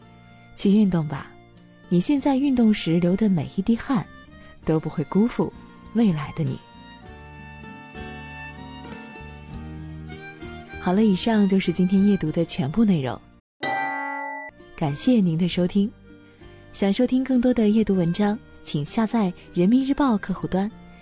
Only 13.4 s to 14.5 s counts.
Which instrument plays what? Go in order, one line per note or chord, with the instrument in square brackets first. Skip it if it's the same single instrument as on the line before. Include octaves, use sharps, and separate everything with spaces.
[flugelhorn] C#4 [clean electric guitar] D#5 A5 [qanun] G5 [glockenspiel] B6